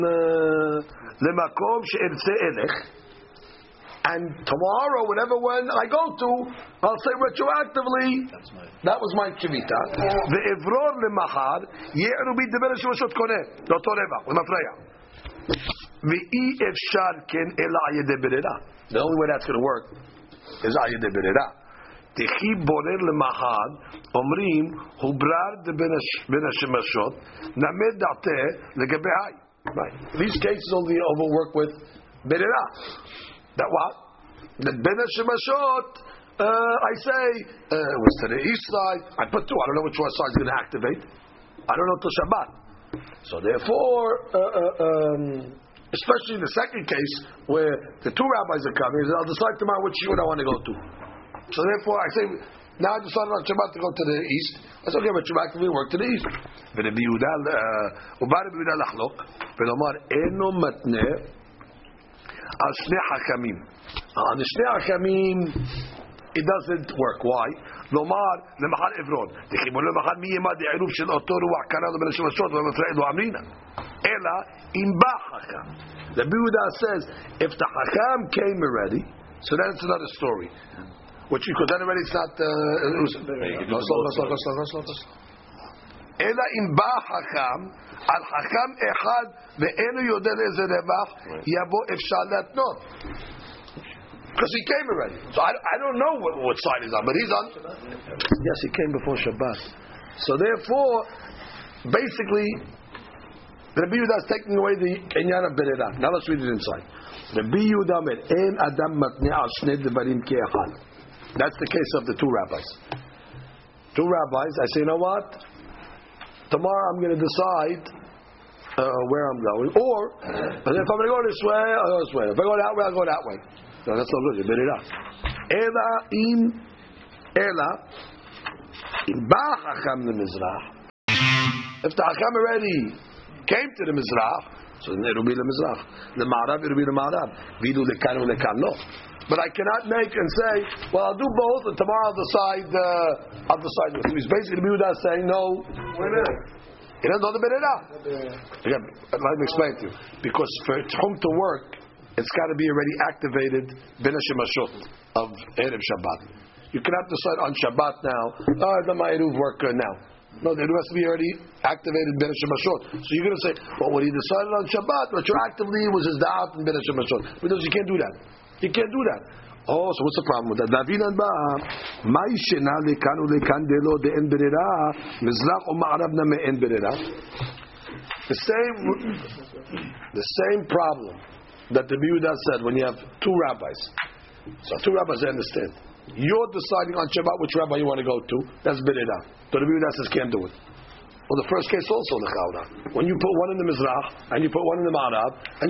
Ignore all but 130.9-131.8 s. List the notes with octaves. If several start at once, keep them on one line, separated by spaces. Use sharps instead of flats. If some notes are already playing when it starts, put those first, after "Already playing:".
A2
C4
C3